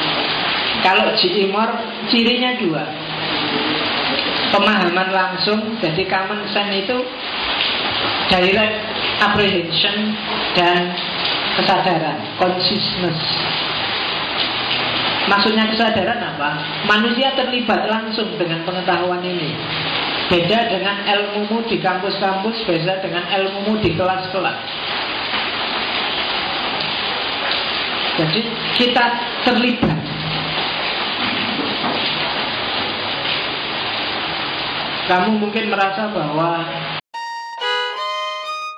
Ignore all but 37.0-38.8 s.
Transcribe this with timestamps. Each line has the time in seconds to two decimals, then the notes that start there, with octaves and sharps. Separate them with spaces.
37.14 A#5
37.60 G#4 B4
37.95 D#5 C6
38.45 D#6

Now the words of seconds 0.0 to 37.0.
kalau G. Imor cirinya dua Pemahaman langsung Jadi common sense itu Direct apprehension Dan kesadaran Consciousness Maksudnya kesadaran apa? Manusia terlibat langsung dengan pengetahuan ini Beda dengan ilmumu di kampus-kampus Beda dengan ilmumu di kelas-kelas Jadi kita terlibat Kamu mungkin merasa bahwa